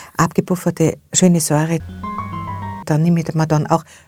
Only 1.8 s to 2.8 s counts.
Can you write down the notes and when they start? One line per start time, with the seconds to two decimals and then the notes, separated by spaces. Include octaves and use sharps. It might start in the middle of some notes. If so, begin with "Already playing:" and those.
Already playing: F2
1.89 F#3
2.03 G#3 C6
2.18 G2 C#6
2.32 E3 C6
2.47 G2 B5
2.62 G3 A#5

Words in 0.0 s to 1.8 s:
abgepufferte, schöne Säure.